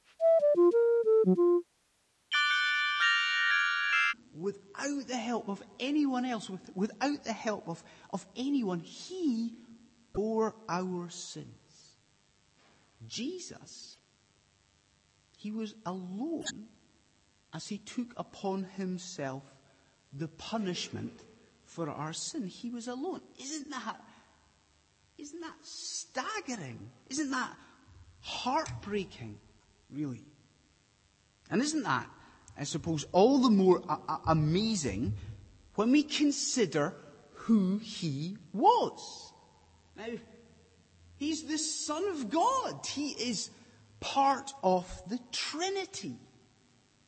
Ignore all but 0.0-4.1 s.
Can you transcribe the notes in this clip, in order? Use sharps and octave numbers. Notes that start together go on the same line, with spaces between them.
E5
D5
F4
A#4
A4
F#3
F4
D6 F#6 A6 D7 F#7 G7
F#6 G6 C#7 G7
F6 G6 A6 A#6 F7
G#6 A#6 D7
E6 F6 C7 E7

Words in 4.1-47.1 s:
without the help of anyone else, with, without the help of, of anyone. He bore our sins. Jesus, he was alone as he took upon himself the punishment for our sin. He was alone. Isn't that, isn't that staggering? Isn't that heartbreaking, really? And isn't that, I suppose, all the more amazing when we consider who he was? Now, he's the Son of God. He is part of the Trinity.